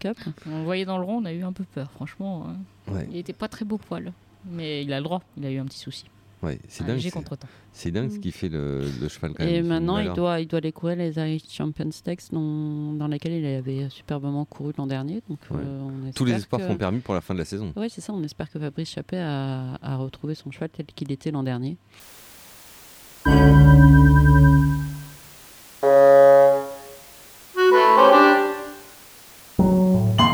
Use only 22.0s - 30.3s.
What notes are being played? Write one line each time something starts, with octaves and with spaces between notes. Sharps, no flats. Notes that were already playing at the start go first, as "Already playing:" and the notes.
G#1 C#2 D3 C#4 B5 G6
C#3
F#4
A3 B4
C#4 G4 C5
D4 G4
F#3
A2
D#3 A#3 C6 F#7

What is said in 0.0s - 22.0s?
Japan Cup. On le voyait dans le rond, on a eu un peu peur, franchement. hein. Ouais, Il était pas très beau poil. Mais il a le droit, il a eu un petit souci. Ouais c'est Un dingue. c'est- contretemps. C'est dingue ce Mm. qui fait le, le cheval quand même. Et maintenant, il doit, il doit aller courir les Irish Champions Stakes, dont, dans lesquels il avait superbement couru l'an dernier. Donc, Ouais. euh, on Tous les espoirs que- sont permis pour la fin de la saison. Oui, c'est ça. On espère que Fabrice Chappet a, a retrouvé son cheval tel qu'il était l'an dernier.